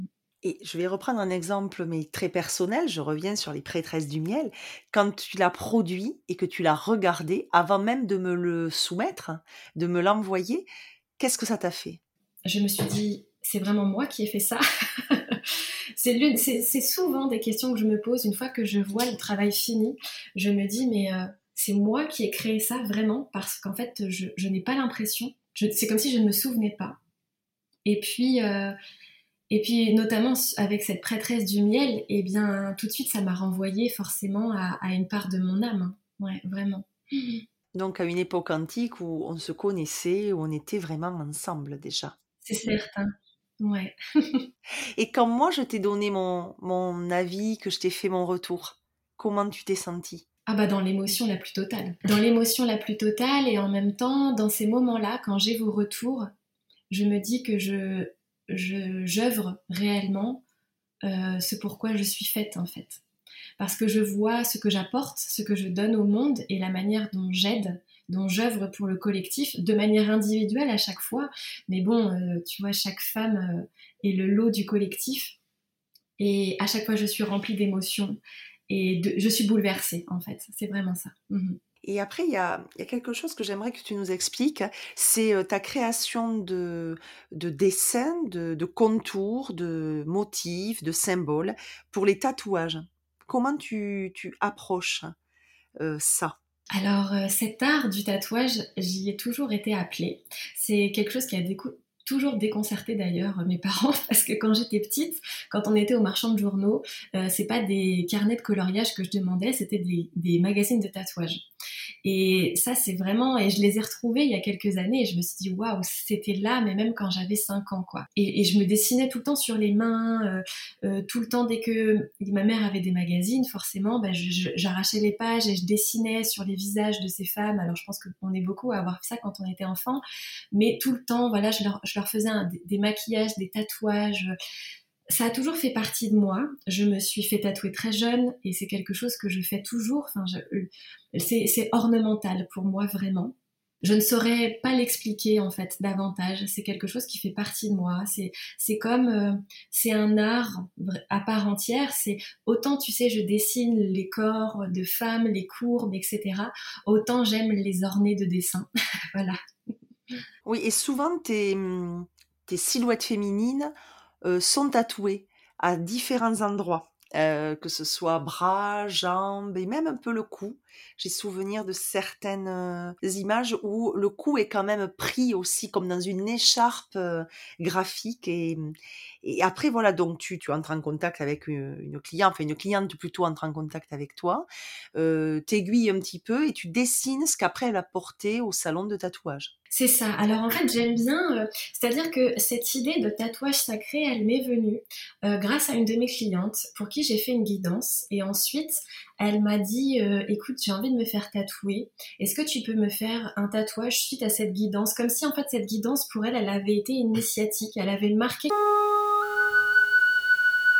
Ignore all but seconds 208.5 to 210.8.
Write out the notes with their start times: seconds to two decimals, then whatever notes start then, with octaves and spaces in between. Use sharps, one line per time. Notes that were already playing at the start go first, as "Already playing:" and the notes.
Already playing: G#4 D#6
209.22 F#6